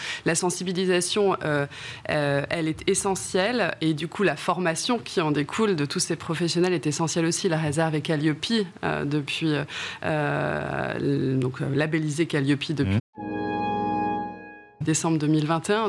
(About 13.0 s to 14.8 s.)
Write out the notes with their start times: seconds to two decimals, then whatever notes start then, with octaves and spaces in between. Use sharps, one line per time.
13.17 B1 G#2 G#3 A#3 G#5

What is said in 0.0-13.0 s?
la sensibilisation, elle est essentielle, et du coup, la formation qui en découle de tous ces professionnels est essentielle aussi la réserve est Calliope euh, depuis euh, euh, donc labellisé Calliope depuis mmh.